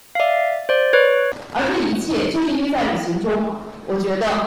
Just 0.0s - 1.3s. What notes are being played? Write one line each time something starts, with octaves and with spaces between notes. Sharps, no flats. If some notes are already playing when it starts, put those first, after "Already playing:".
F5
D5 E5
C5 D5
B4 C#5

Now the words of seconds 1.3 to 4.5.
而这一切就是因为在旅行中，我觉得